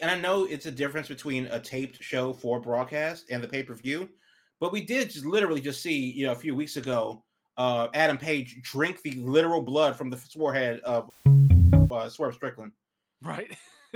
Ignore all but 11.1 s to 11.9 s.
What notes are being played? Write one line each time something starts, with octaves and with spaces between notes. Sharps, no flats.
C#3
D#1 F2
B1 F#2 D#3 C#4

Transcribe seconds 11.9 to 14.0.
uh, Swerve Strickland. Right.